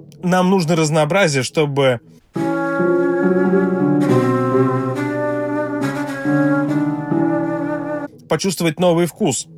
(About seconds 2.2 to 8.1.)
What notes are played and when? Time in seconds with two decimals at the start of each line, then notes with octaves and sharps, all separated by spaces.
2.36 E3 C#4
2.79 F3
3.23 F#3
3.45 F#3
3.51 G3
3.79 D3
4.00 C#4
4.08 B2 C4
4.52 C3
4.95 D4
5.81 C#3 C#4
5.94 D4
6.06 C#4
6.25 D3
6.68 D#3 D4
7.11 E3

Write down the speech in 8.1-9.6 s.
почувствовать новый вкус.